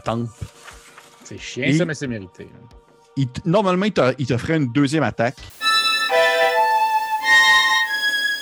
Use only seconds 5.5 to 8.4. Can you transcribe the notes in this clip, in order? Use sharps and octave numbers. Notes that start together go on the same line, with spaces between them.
E6 A6
B4 E5 G5 A6
A5
A5 C6 A#6
G#6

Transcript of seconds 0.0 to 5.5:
tempe. C'est chiant, Et- ça, mais c'est mérité. Il normalement, il te, il te ferait une deuxième attaque